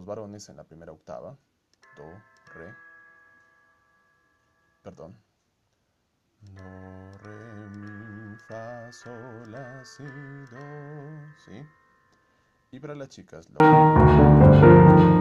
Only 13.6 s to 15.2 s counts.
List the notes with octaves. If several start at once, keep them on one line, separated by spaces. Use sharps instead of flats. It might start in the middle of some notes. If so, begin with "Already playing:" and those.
Already playing: D#3 A#4
D#3
D2
D3
G2 C5
F3 A#4
D#3